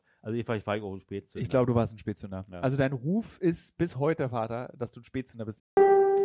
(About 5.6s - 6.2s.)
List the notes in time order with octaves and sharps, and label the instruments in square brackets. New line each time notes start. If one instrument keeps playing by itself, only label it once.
[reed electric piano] G4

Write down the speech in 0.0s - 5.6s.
also ich, war ich auch ein Spätzünder. Ich glaube, du warst ein Spätzünder. Ja. Also dein Ruf ist bis heute, Vater, dass du ein Spätzünder bist.